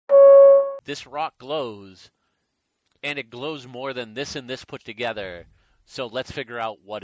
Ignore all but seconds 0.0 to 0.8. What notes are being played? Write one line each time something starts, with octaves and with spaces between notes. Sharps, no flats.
C#5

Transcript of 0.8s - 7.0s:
this rock glows, and it glows more than this and this put together. So let's figure out what